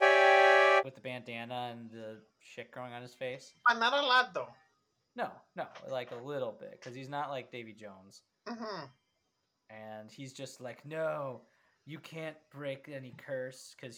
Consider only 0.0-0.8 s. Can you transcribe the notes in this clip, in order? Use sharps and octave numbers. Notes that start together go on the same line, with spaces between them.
G4 C#5 D5 E5 G5 G#5